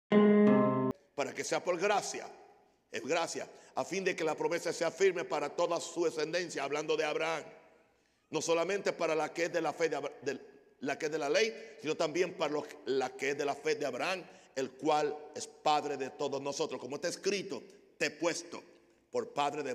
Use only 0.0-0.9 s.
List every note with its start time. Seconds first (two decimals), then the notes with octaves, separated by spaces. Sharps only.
0.12 G#3
0.47 C3